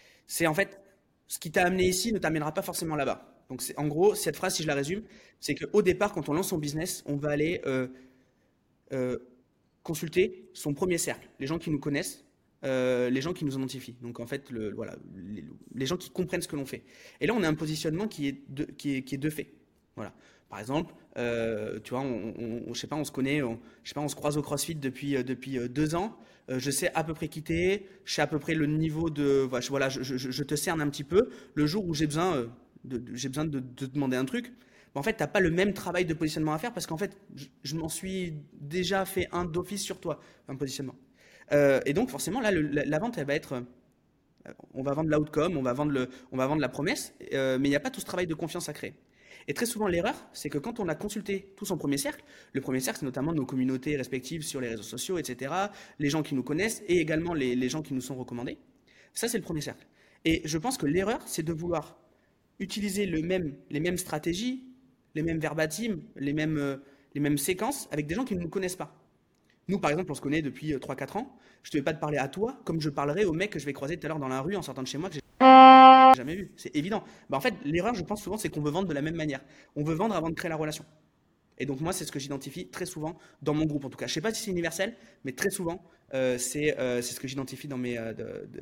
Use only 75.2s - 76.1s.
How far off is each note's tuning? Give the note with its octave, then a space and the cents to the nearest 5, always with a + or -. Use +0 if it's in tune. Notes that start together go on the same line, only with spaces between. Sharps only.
C4 +0